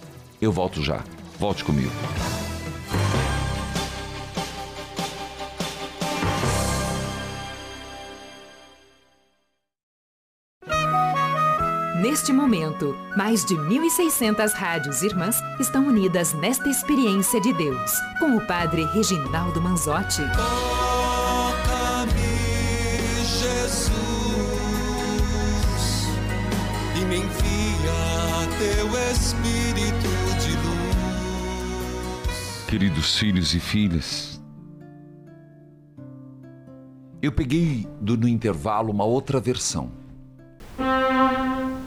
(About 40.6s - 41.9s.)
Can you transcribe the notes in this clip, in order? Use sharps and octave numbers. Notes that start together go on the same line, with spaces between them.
C4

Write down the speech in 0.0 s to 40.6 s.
Eu volto já. Volte comigo. Neste momento, mais de 1.600 rádios irmãs estão unidas nesta experiência de Deus, com o Padre Reginaldo Manzotti. Teu Espírito de luz. Queridos filhos e filhas, eu peguei do, no intervalo uma outra versão.